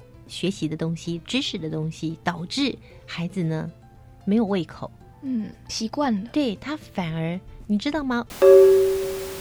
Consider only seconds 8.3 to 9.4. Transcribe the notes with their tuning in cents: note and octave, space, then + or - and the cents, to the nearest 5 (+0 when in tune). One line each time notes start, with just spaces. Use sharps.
G4 -35 C#5 +0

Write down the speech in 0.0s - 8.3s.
学习的东西、知识的东西，导致孩子呢没有胃口。嗯，习惯了。对他反而，你知道吗？